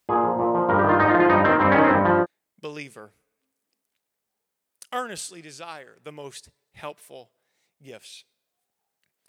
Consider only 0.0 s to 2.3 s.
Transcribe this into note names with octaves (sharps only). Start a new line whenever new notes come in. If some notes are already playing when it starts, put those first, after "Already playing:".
A#2 G#4
F3
A#2
F3
G2 A#4
G4
D#3 F4
G#2 D#4
F4
F3
F4
G2 D#4
D#3 C4
G2 C4
D#3 C#4
C4
G2
F3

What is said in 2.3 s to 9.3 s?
believer. Earnestly desire the most helpful gifts.